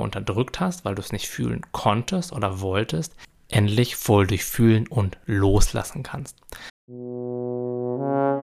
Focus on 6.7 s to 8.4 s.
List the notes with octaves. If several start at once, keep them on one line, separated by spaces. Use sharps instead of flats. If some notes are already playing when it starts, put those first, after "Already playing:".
B2
C#3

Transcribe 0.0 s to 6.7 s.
unterdrückt hast, weil du es nicht fühlen konntest oder wolltest, endlich voll durchfühlen und loslassen kannst.